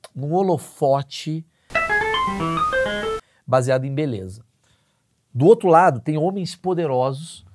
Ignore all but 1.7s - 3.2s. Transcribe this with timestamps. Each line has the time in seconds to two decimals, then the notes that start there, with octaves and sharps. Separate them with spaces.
1.75 E5
1.90 G#4
2.01 A4
2.14 C6
2.27 G3
2.40 E3
2.57 D#6
2.73 C5
2.86 G#3
3.03 A4